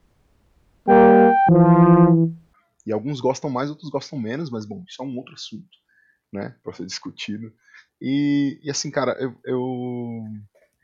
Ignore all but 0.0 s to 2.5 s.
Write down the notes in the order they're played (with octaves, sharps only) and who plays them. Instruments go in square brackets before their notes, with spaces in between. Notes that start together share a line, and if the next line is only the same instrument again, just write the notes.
[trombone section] G3 A#3 [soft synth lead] G5
[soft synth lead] E3 [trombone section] F3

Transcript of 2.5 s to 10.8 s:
E alguns gostam mais, outros gostam menos, mas bom, isso é um outro assunto, né? Pra ser discutido. E, e assim, cara, eu, eu.